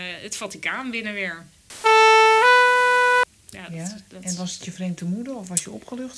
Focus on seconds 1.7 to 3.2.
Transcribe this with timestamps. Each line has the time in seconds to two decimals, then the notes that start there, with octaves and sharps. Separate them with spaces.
1.85 A4
2.42 B4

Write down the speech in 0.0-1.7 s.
het Vaticaan binnen weer.